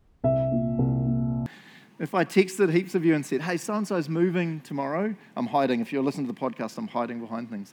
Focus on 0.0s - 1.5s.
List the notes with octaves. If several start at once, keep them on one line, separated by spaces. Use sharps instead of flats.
C2 E5
A#2
C2
A#2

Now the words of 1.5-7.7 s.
if I texted heaps of you and said, hey, so and so's moving tomorrow, I'm hiding. If you're listening to the podcast, I'm hiding behind things.